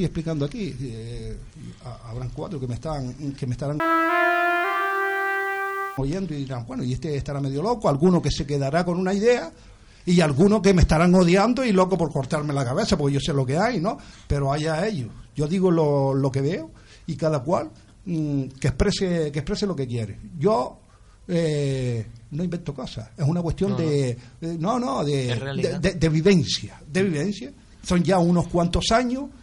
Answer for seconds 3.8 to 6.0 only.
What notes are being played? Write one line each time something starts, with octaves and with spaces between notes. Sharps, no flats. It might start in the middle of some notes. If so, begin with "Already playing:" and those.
Already playing: E4
F4
G4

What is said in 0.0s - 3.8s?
explicando aquí. eh, ha- habrán cuatro que me están, que me estarán